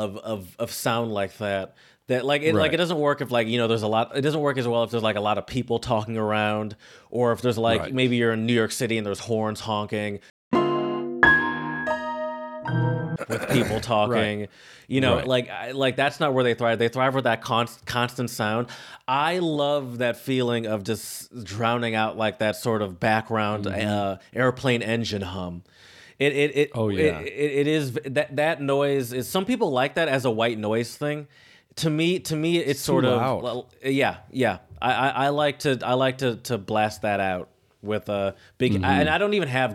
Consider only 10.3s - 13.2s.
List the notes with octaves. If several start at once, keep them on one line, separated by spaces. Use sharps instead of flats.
D3 G#3 B3 F4 E5 C6
D#2 A#5 C6 G#6
D#5 A#5
B2 D#3 E3 A#5 G6